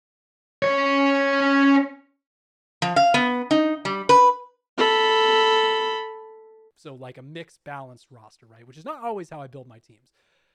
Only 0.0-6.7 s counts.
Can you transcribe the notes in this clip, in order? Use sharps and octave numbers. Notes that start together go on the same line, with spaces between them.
C#4 C#5
F3
F5
B3
D#4
G3
B4
A4 B5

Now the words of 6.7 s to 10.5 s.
So, like a mixed, balanced roster, right? Which is not always how I build my teams.